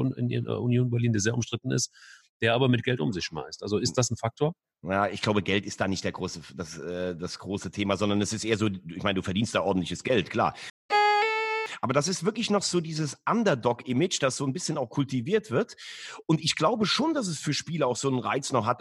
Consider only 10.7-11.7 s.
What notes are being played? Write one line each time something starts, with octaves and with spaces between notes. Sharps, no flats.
G#4
A4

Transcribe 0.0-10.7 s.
in, in Union Berlin, der sehr umstritten ist, der aber mit Geld um sich schmeißt. Also ist das ein Faktor? Ja, ich glaube, Geld ist da nicht der große, das, äh, das große Thema, sondern es ist eher so, ich meine, du verdienst da ordentliches Geld, klar.